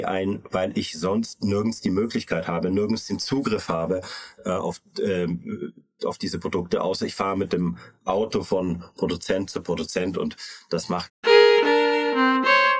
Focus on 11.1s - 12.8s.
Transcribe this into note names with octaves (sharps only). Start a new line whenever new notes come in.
G#4 A#4
D4 A#4
C4
C5 C#5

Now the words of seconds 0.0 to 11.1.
ein, weil ich sonst nirgends die Möglichkeit habe, nirgends den Zugriff habe äh, auf, äh, auf diese Produkte, außer ich fahre mit dem Auto von Produzent zu Produzent und das macht